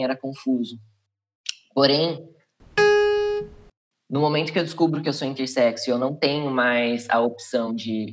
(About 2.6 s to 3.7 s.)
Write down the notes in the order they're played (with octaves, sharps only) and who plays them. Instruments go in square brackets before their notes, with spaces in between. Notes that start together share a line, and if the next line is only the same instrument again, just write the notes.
[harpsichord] G#4